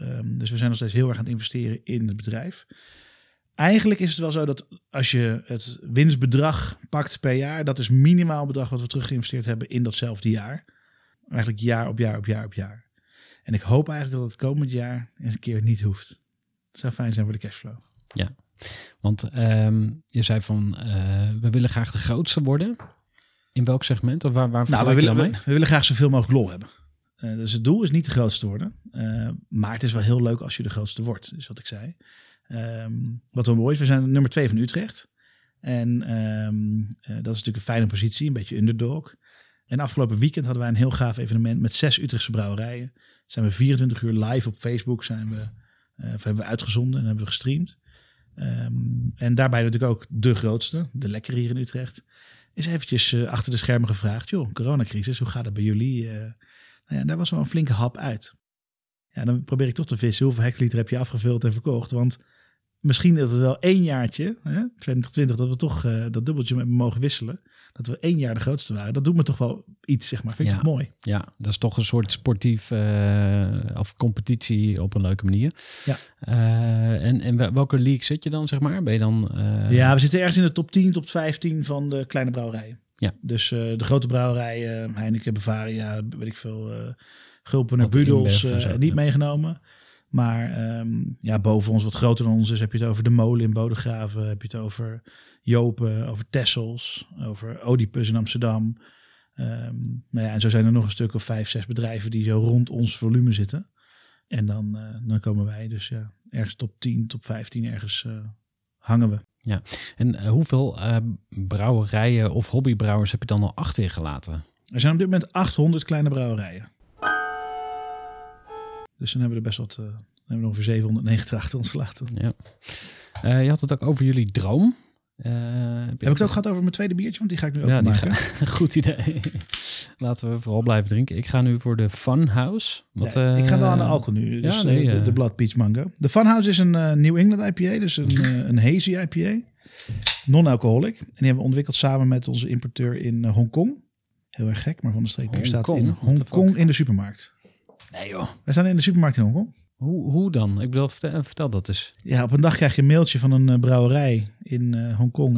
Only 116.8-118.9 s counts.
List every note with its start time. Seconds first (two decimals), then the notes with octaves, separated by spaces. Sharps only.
117.02 A4 F#5 D#6 F#6 G6
118.47 A4 G#5